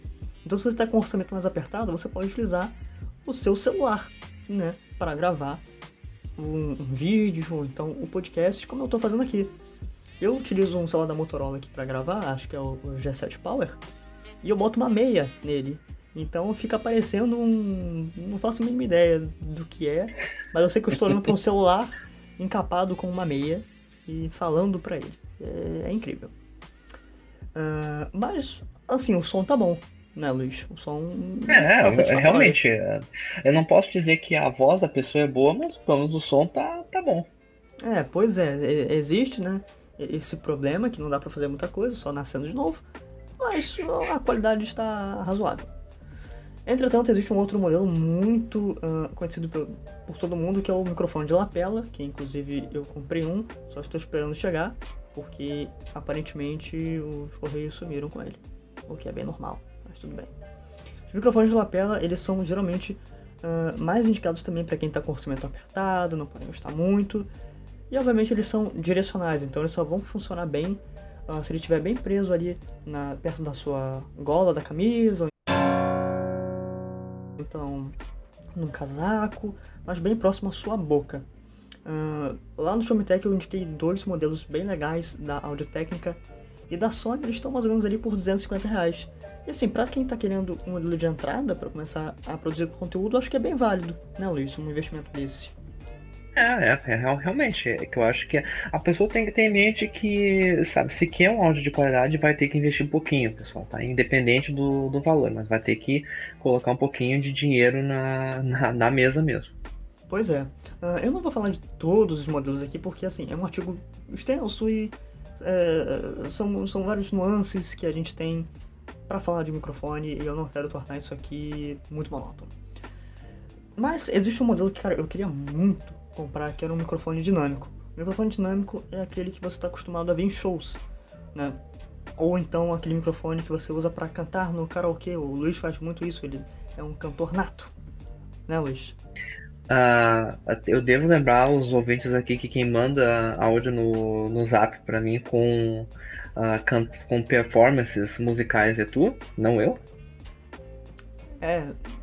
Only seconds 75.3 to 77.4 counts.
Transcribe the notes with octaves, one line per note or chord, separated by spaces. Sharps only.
F#2 B2 F4 G#5 A5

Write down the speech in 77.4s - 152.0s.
então num casaco, mas bem próximo à sua boca. Uh, lá no Showmetech eu indiquei dois modelos bem legais da Audio Técnica e da Sony, eles estão mais ou menos ali por 250 reais. E assim, pra quem tá querendo um modelo de entrada para começar a produzir conteúdo, acho que é bem válido, né Luiz, um investimento desse. É, é, é, realmente, é que eu acho que a pessoa tem que ter em mente que, sabe, se quer um áudio de qualidade, vai ter que investir um pouquinho, pessoal, tá? Independente do, do valor, mas vai ter que colocar um pouquinho de dinheiro na, na, na mesa mesmo. Pois é. Uh, eu não vou falar de todos os modelos aqui, porque, assim, é um artigo extenso e é, são, são vários nuances que a gente tem para falar de microfone e eu não quero tornar isso aqui muito monótono. Mas existe um modelo que, cara, eu queria muito comprar, que era um microfone dinâmico. O microfone dinâmico é aquele que você está acostumado a ver em shows, né? Ou então aquele microfone que você usa para cantar no karaokê. O Luiz faz muito isso, ele é um cantor nato, né, Luiz? Uh, eu devo lembrar os ouvintes aqui que quem manda áudio no, no zap para mim com, uh, com performances musicais é tu, não eu. É,